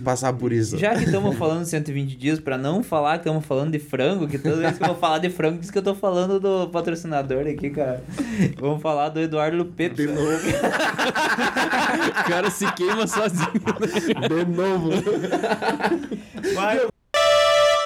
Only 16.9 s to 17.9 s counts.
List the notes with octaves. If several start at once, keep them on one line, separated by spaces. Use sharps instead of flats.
D5 E5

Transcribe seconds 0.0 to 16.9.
passar por isso. Já que estamos falando de 120 dias, pra não falar que estamos falando de frango, que toda vez que eu vou falar de frango, diz que eu tô falando do patrocinador aqui, cara. Vamos falar do Eduardo Pepe. De novo, O cara se queima sozinho. de novo. Meu,